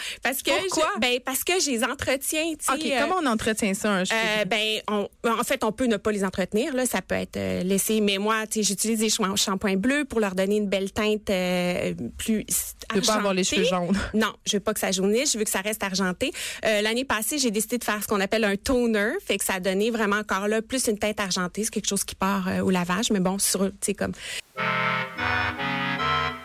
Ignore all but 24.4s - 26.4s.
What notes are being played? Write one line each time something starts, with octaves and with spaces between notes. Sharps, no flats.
C3 F3 G#3 A4
E2 G#2 B4 F#5 A6
C#3 F#3 B3 C#4
E2 D3 A#4 E5 C6 E6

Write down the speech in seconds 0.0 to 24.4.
parce que Pourquoi? je- ben parce que je les entretiens. OK, euh, comment on entretient ça, un cheveu? euh, ben, on, en fait, on peut ne pas les entretenir. Là, ça peut être euh, laissé. Mais moi, tu sais, j'utilise des shampo- shampoings bleus pour leur donner une belle teinte euh, plus. Tu veux pas avoir les cheveux jaunes. Non, je veux pas que ça jaunisse. Je veux que ça reste argenté. Euh, L'année passée, j'ai décidé de faire ce qu'on appelle un toner, fait que ça a donné vraiment encore là plus une teinte argentée. C'est quelque chose qui part euh, au lavage, mais bon, sur, comme.